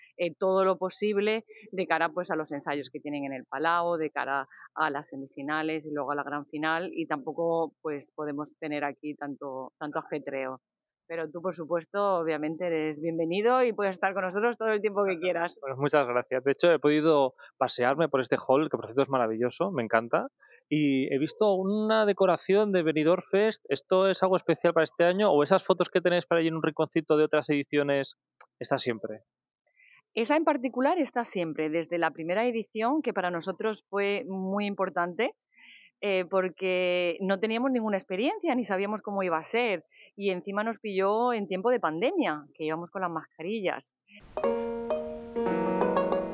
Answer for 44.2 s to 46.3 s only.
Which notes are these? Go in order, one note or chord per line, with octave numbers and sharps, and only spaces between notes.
D#5
A#3 C#5
D#5
A#3
F#3
E3
F#3
G#3 B4
C#5
C#5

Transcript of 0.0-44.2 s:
eh, todo lo posible de cara pues a los ensayos que tienen en el Palau, de cara a las semifinales y luego a la gran final y tampoco pues podemos tener aquí tanto, tanto ajetreo. Pero tú, por supuesto, obviamente eres bienvenido y puedes estar con nosotros todo el tiempo que quieras. Bueno, muchas gracias. De hecho, he podido pasearme por este hall, que por cierto es maravilloso, me encanta y he visto una decoración de Benidorm Fest. ¿Esto es algo especial para este año o esas fotos que tenéis para allí en un rinconcito de otras ediciones está siempre? Esa en particular está siempre, desde la primera edición, que para nosotros fue muy importante, eh, porque no teníamos ninguna experiencia ni sabíamos cómo iba a ser. Y encima nos pilló en tiempo de pandemia, que íbamos con las mascarillas.